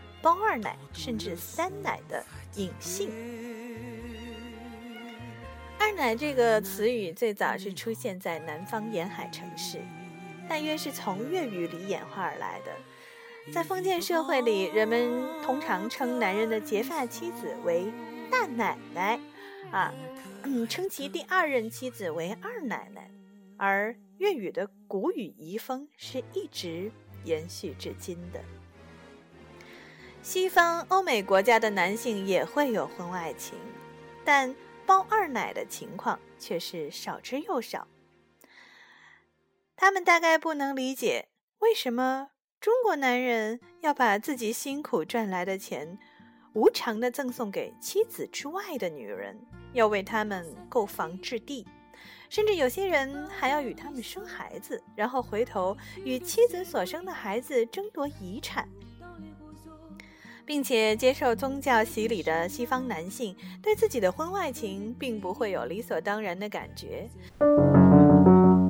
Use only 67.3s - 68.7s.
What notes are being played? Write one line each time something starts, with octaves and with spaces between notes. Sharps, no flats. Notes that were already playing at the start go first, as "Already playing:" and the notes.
D4
F#1
F#2
D3
F#2
F#3
F#2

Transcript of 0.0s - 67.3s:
“包二奶甚至三奶”的隐性。二奶这个词语最早是出现在南方沿海城市，大约是从粤语里演化而来的。在封建社会里，人们通常称男人的结发妻子为大奶奶，啊，嗯，称其第二任妻子为二奶奶。而粤语的古语遗风是一直延续至今的。西方欧美国家的男性也会有婚外情，但包二奶的情况却是少之又少。他们大概不能理解为什么。中国男人要把自己辛苦赚来的钱无偿的赠送给妻子之外的女人，要为他们购房置地，甚至有些人还要与他们生孩子，然后回头与妻子所生的孩子争夺遗产。并且接受宗教洗礼的西方男性，对自己的婚外情并不会有理所当然的感觉，